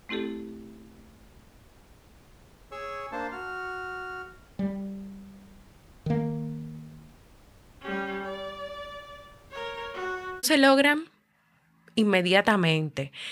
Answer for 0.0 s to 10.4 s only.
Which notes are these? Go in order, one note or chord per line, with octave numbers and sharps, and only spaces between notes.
A3 C4 E4 G4 A4
G#4 C#5 C#6 E6
A#3 D4 C5 A5
F#4 F6
G3
D#3 A#3
G3 C#4
D5
A#4 C#5
F#4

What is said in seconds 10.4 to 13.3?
se logran inmediatamente.